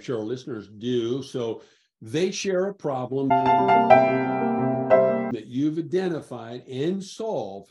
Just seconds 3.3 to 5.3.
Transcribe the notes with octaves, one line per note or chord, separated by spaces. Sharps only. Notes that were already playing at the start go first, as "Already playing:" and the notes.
Already playing: C3 F5 A5
C3
F5 A5
G3
F5 A5
A#3
C3 E5 G5
C3
G3
A#3
C3
C3
G3 C5 E5
A#3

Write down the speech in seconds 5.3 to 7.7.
that you've identified and solve.